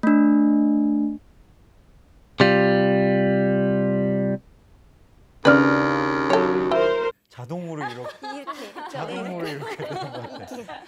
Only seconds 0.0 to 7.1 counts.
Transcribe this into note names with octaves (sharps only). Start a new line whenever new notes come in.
A3 D4
C3 G3 F4
D#2 C#3 D4 B4 D5 F6
F#3 A4 C#5
E4 A#4 C5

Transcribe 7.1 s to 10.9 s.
자동으로 이렇게, 이렇게 자동으로 이렇게 되는 것 같아요.